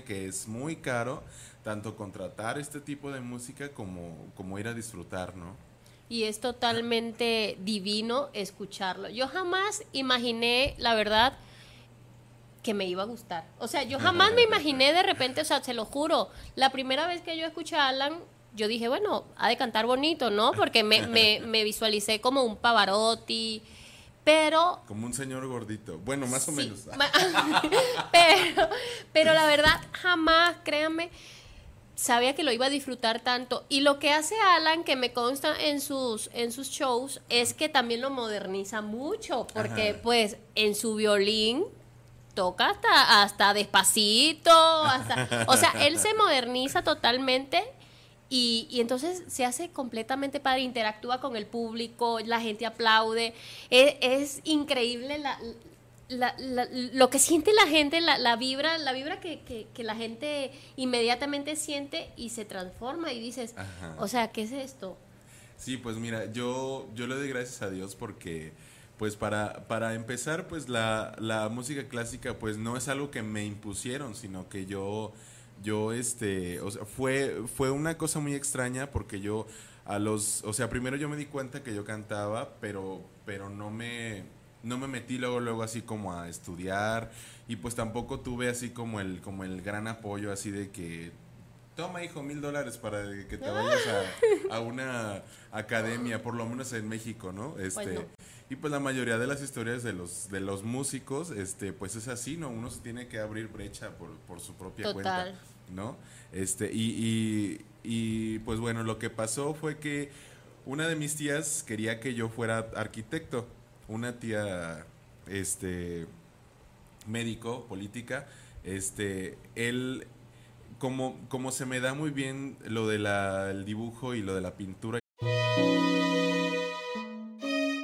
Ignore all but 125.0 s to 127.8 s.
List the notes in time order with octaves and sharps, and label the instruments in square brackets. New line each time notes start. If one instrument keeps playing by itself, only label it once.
[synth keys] A#2 [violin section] B4 D#5
[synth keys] F3 C#4 D#4
A3
[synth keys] C#4 [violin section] D#5